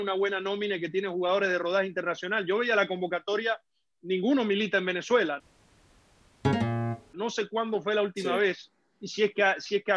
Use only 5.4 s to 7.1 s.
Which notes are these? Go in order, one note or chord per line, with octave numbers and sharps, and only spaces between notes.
C#3
A#3
A#2